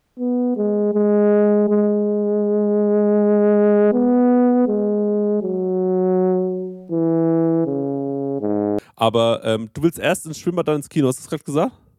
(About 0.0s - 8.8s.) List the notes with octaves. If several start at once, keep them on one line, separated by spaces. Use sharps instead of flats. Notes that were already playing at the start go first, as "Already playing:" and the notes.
B3
G#3
G#3
G#3
B3
G#3
F#3
E3
C#3
G#2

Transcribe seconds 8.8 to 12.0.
Aber ähm, du willst erst ins Schwimmbad, dann ins Kino. Hast du das gerade gesagt?